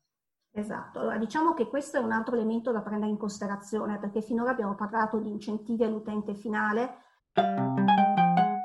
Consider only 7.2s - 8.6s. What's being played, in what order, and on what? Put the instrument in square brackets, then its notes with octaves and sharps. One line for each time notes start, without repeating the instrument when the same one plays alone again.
[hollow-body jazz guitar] G3 F5
C3
G3
G#5
G#3 G5
F3 G5
G#3 F#5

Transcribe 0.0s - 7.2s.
Esatto, allora diciamo che questo è un altro elemento da prendere in considerazione perché finora abbiamo parlato di incentivi all'utente finale,